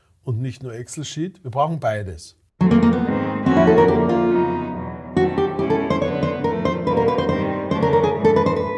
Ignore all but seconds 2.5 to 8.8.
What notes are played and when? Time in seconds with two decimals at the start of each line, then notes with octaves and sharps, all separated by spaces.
2.61 F3 F#3 A3 C4
2.71 A#3
2.82 A#3
2.93 B3
3.03 G#2 D#3 G#3 C4
3.46 A2 F3 A#3 C4 C#4 F#4
3.57 E4
3.67 A4
3.78 A#4
3.88 F2 D3 F3 A#3 G4
4.09 F4
4.31 F2 C#3 F#3 B3 D#4
4.74 E2 B2 F#3
5.16 D#3 F#3 A3 C4 F#4
5.38 G4
5.59 B2 G#3 C#4 E4 G4
5.70 A4
5.90 C5
6.01 D3 F#3 B3 C#5
6.23 C5
6.43 A2 F3 A3 A#4
6.65 C5
6.87 B2 G3 A#3 B4
6.97 A#4
7.08 B4
7.18 C5
7.29 G2 D#3 G3 C4 C5
7.71 C#3 F#3 A3 D4 C5
7.82 A#4
7.93 A#4
8.03 G#4
8.14 G#2 E3 G#3
8.25 A4
8.36 B4
8.46 C5
8.56 B4